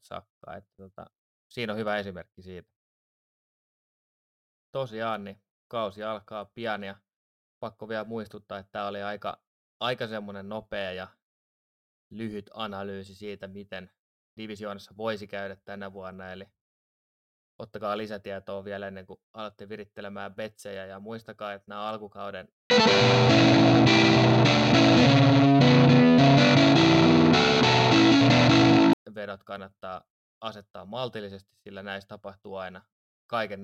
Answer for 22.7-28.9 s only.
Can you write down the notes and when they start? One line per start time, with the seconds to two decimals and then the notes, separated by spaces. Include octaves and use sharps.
22.71 A3 B4
22.79 A4
22.87 G4 B4
23.00 B2
23.29 A3 C#4 E4
23.58 B2
23.87 A3 E4 G4
24.16 B2
24.44 A3 D4 F#4
24.74 B2 C#4 E4
24.97 B3
25.03 C#3 C#4
25.31 C#3
25.60 E3 B3
25.89 B3
26.18 C#3 C#4
26.37 B3 D4
26.47 C#3
26.57 C#4 E4
26.76 E3 E4 G4
27.05 B3
27.33 A3 F#4 A4
27.63 B2 F#4 A4
27.91 A3 C#4 E4
28.11 C#4
28.21 B2
28.30 B3 D4
28.49 A3 C#4 E4